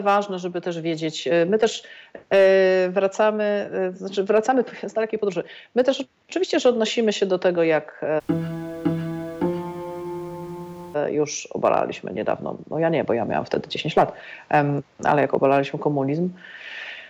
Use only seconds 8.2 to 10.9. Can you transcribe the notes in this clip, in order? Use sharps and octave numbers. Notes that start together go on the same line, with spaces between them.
E3
E3
F3